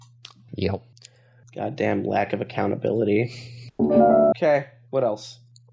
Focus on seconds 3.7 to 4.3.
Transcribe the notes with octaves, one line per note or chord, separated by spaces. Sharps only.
D2
D5
D2
F5
E5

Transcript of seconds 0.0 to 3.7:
Yep. Goddamn lack of accountability.